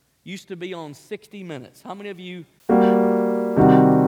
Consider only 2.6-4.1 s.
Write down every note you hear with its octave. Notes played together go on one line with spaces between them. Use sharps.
G3 A#3 F#4
C3 D#3 G3 C4 F#4